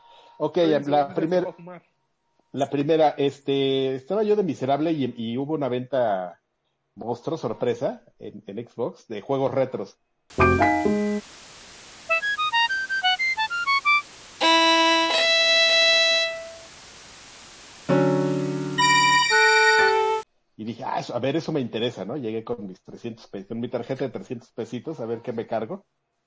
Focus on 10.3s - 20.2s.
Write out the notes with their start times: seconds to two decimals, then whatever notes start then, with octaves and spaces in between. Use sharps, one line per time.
10.38 F1 C4 F#4 D6 G6 D7
10.59 D#4 F5 G#5 B6
10.85 G#3
12.09 E5
12.22 G#6
12.38 D#6
12.52 A#5
12.69 G6
12.89 G6
13.03 F#5
13.19 C7
13.37 A5
13.50 F6
13.66 C#6
13.85 D6
14.41 E4
15.12 E5
17.89 D3 F#3 C#4
18.78 B5 A#6 D7
19.31 A4 F#6
19.79 G4 A6